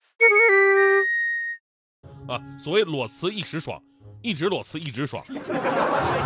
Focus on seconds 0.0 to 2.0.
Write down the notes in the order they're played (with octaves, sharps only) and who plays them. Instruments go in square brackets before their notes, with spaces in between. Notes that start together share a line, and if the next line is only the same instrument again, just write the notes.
[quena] A#4 [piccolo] C#7
[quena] G#4
[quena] A#4 [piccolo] C#7
[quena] G4 [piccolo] B6
[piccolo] A#6